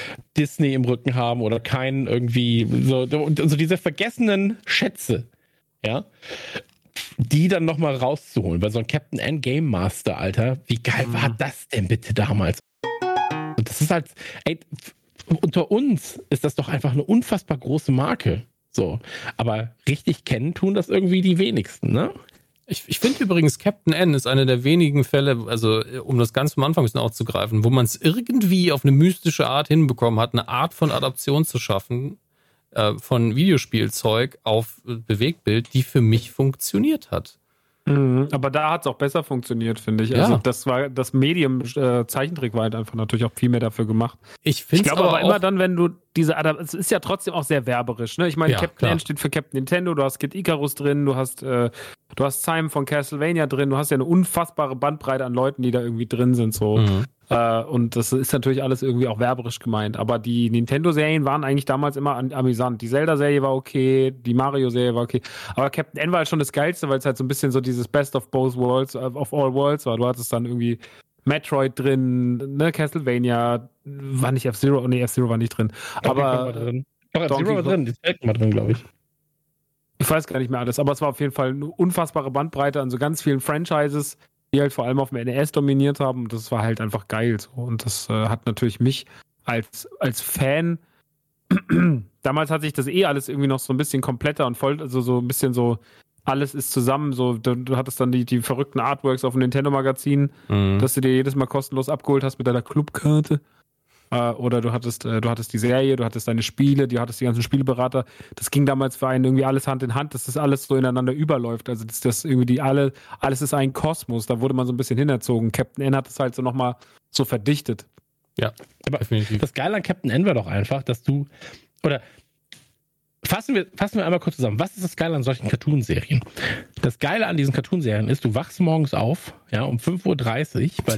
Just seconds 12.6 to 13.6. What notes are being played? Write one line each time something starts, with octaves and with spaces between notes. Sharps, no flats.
A#4
F#4
G#5
D#3